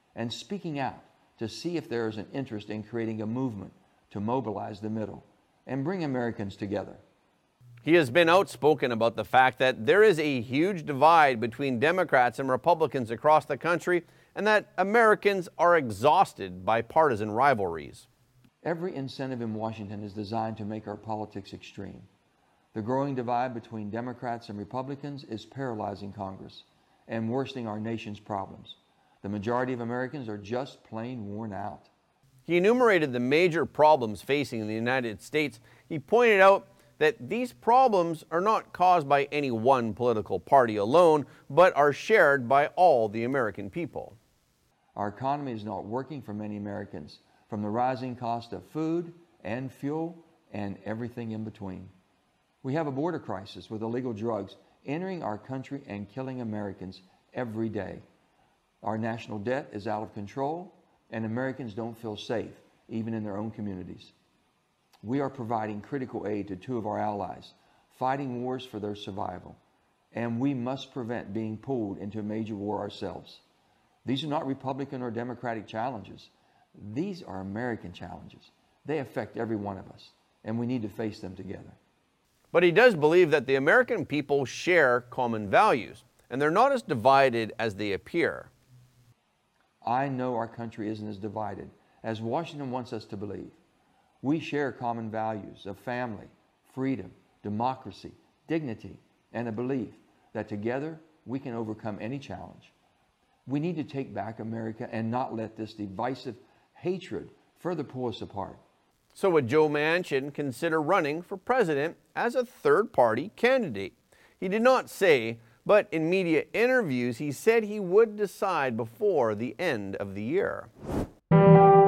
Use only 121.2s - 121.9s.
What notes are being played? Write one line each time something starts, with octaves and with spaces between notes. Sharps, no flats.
E3 G3
E3
G4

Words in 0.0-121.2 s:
and speaking out to see if there is an interest in creating a movement to mobilize the middle and bring Americans together. He has been outspoken about the fact that there is a huge divide between Democrats and Republicans across the country and that Americans are exhausted by partisan rivalries. Every incentive in Washington is designed to make our politics extreme. The growing divide between Democrats and Republicans is paralyzing Congress and worsening our nation's problems. The majority of Americans are just plain worn out. He enumerated the major problems facing the United States. He pointed out that these problems are not caused by any one political party alone, but are shared by all the American people. Our economy is not working for many Americans, from the rising cost of food and fuel and everything in between. We have a border crisis with illegal drugs entering our country and killing Americans every day. Our national debt is out of control, and Americans don't feel safe, even in their own communities. We are providing critical aid to two of our allies, fighting wars for their survival, and we must prevent being pulled into a major war ourselves. These are not Republican or Democratic challenges. These are American challenges. They affect every one of us, and we need to face them together. But he does believe that the American people share common values, and they're not as divided as they appear. I know our country isn't as divided as Washington wants us to believe. We share common values of family, freedom, democracy, dignity, and a belief that together we can overcome any challenge. We need to take back America and not let this divisive hatred further pull us apart. So, would Joe Manchin consider running for president as a third party candidate? He did not say, but in media interviews, he said he would decide before the end of the year.